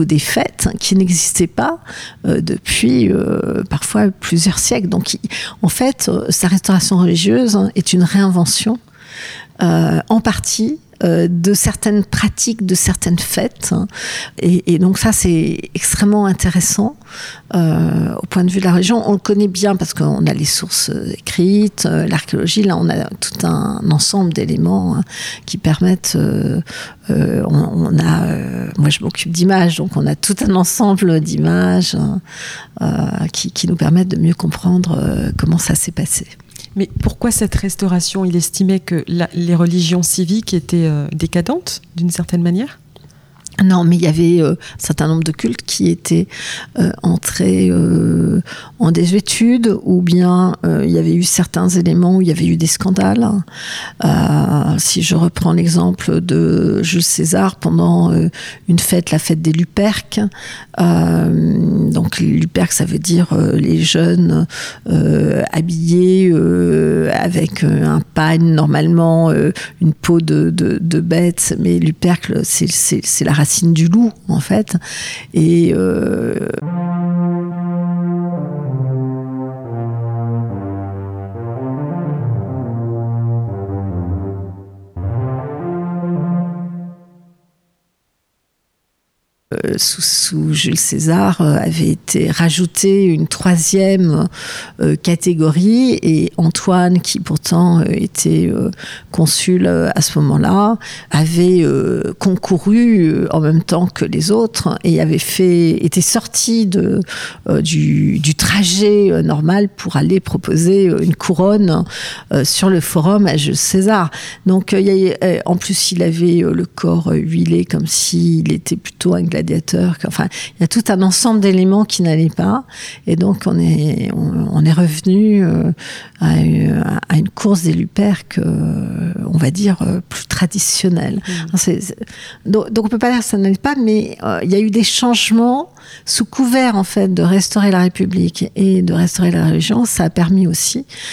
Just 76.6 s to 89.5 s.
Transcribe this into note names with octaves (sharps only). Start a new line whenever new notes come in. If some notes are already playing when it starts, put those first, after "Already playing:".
D3
F3
F3
F3
D3
D3
C3
C3
A#2
G2
A#2
C3
D3
F3
D3
A#2
G2
C3
A#2
G2
G2
F2
G2
F2
G2
A#2
C3
D3
F3
F3
D3
F3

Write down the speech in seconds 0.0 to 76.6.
ou des fêtes qui n'existaient pas euh, depuis euh, parfois plusieurs siècles. Donc en fait, sa restauration religieuse hein, est une réinvention en partie euh, de certaines pratiques, de certaines fêtes. Et, donc ça, c'est extrêmement intéressant euh, au point de vue de la région. On le connaît bien parce qu'on a les sources écrites, euh, l'archéologie. Là, on a tout un ensemble d'éléments hein, qui permettent. On, a, moi, je m'occupe d'images, donc on a tout un ensemble d'images qui, qui, nous permettent de mieux comprendre comment ça s'est passé. Mais pourquoi cette restauration? Il estimait que les religions civiques étaient euh, décadentes d'une certaine manière? Non, mais il y avait euh, un certain nombre de cultes qui étaient euh, entrés euh, en désuétude, ou bien il y avait eu certains éléments où il y avait eu des scandales. si je reprends l'exemple de Jules César pendant une fête, la fête des Luperques. donc Luperques, ça veut dire les jeunes habillés avec un pagne, normalement une peau de, bête, mais Lupercle, c'est la du loup, en fait. Et euh,